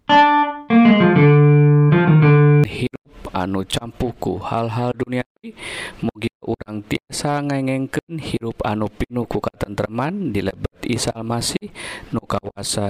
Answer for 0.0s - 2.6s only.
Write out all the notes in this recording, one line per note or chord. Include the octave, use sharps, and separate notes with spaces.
D4
A#3
G#3
F3
D3
F3
D#3
D3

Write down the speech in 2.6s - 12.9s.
hirup anu campuku hal-hal duniawi. Mugi orang tiasa ngengengken hirup anu pinu ku katentreman di lebet Isa Almasih nu kawasa